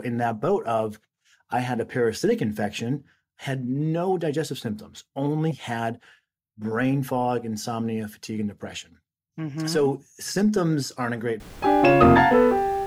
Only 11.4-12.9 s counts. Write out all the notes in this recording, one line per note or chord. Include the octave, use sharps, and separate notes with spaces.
D4 G4 G#5
C#3 F4 C#5 E7
F1 C3 A#3 F4 D#6
F5 F#5 A5 A#5 G#6 A6
B3 A4 B4
G4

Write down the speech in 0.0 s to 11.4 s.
in that boat of I had a parasitic infection, had no digestive symptoms, only had brain fog, insomnia, fatigue, and depression. Mm-hmm. So symptoms aren't a great